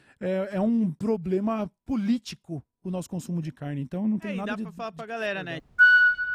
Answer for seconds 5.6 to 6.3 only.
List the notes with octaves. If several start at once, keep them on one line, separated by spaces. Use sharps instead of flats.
F#6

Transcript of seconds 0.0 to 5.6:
é, é um problema político o nosso consumo de carne. Então não tem É, e nada dá de, pra falar pra galera, né?